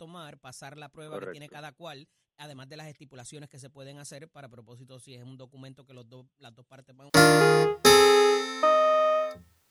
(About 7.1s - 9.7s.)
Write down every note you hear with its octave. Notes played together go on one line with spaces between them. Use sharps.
D#3 D4 F4
G#4
C4 G#4 A4
D#5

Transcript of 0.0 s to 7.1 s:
tomar pasar la prueba que tiene cada cual, además de las estipulaciones que se pueden hacer para propósitos si es un documento que los dos, las dos partes van a